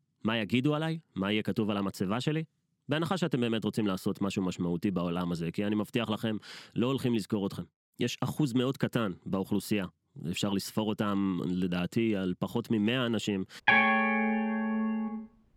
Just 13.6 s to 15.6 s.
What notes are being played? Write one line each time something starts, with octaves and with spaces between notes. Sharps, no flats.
A3 G#4 C#5 G5 G#5